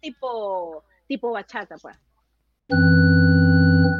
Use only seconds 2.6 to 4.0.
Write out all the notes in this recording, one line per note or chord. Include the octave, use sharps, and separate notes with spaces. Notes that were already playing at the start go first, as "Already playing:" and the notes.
F#2 E3 C4 F#6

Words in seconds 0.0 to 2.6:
tipo, tipo bachata, pues.